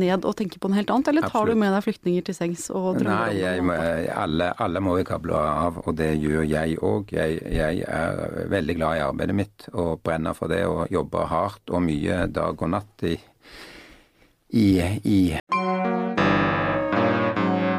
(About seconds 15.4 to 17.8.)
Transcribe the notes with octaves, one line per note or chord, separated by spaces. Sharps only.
F#3 F#4 C6 D7
A#3
G1 E3 G3 D4
D#4 C#5
G2 A#2
G#2 F#3 C#4